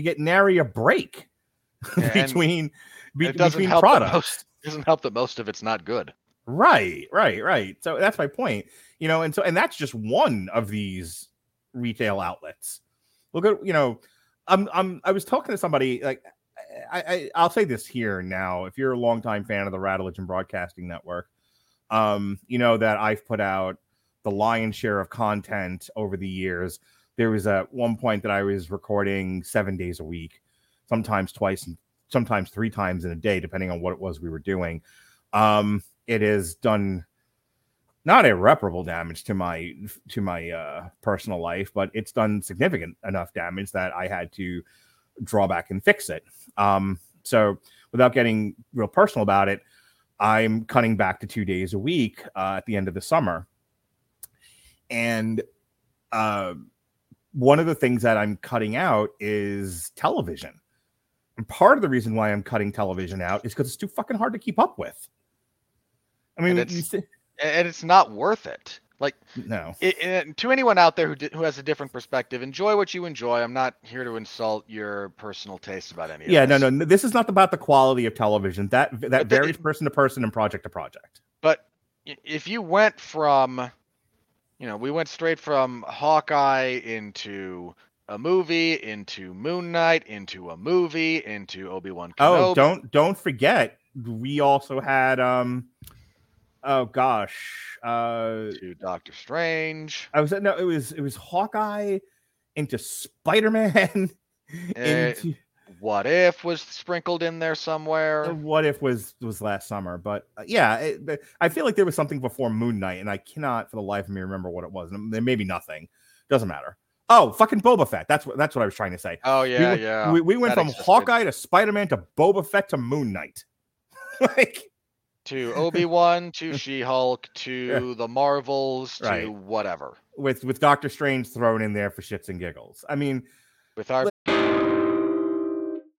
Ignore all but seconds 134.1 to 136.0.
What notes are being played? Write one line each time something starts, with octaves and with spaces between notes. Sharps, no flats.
D#4 E4 G4 C5 D5 D#5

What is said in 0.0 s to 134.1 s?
get nary a break between be, it between products. most doesn't help that most of it's not good. Right, right, right. So that's my point. You know, and so and that's just one of these retail outlets. Look at you know, I'm I'm I was talking to somebody like I, I I'll say this here now. If you're a longtime fan of the Radulich and Broadcasting Network, um, you know that I've put out the lion's share of content over the years. There was at one point that I was recording seven days a week, sometimes twice and sometimes three times in a day, depending on what it was we were doing. Um, it has done not irreparable damage to my to my uh, personal life, but it's done significant enough damage that I had to draw back and fix it. Um, so, without getting real personal about it, I'm cutting back to two days a week uh, at the end of the summer, and uh, one of the things that I'm cutting out is television. And part of the reason why I'm cutting television out is because it's too fucking hard to keep up with. I mean, And it's- and it's not worth it. Like no, it, it- to anyone out there who di- who has a different perspective, enjoy what you enjoy. I'm not here to insult your personal taste about any of yeah, no, no. This is not about the quality of television. That that But the- varies person to person and project to project. But if you went from, you know, we went straight from Hawkeye into a movie, into Moon Knight, into a movie, into Obi Wan Kenobi. Oh, don't don't forget, we also had um, oh gosh, uh, to Doctor Strange. I was no, it was it was Hawkeye into Spider Man. Into What if was sprinkled in there somewhere? what if was was last summer, but uh, yeah, it, I feel like there was something before Moon Knight, and I cannot for the life of me remember what it was. And there may be nothing. Doesn't matter. Oh, fucking Boba Fett. That's what that's what I was trying to say. Oh yeah, went, yeah. We, we went That from existed. Hawkeye to Spider Man to Boba Fett to Moon Knight. like, to Obi Wan to She Hulk to the Marvels to Right. whatever. with with Doctor Strange thrown in there for shits and giggles. I mean, With our